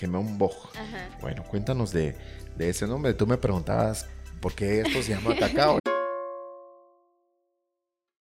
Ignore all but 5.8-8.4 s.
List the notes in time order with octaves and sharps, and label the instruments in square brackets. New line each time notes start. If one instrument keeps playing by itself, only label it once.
[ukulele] F4 C#5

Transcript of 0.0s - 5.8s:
Quemón Boj. Bueno, cuéntanos de, ese nombre. Tú me preguntabas por qué esto se llama Atacao.